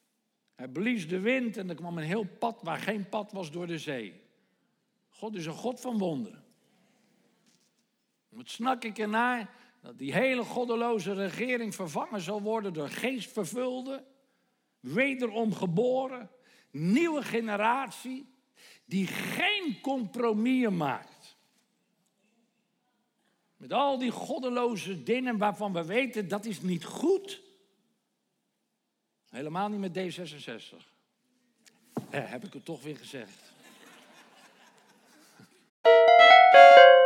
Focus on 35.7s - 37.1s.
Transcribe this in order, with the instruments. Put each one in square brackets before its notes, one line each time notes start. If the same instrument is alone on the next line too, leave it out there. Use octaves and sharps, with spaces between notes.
[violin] A#4 [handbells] E5
[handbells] F5
[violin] E5
[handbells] F#5
[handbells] C#5 [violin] F5
[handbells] C5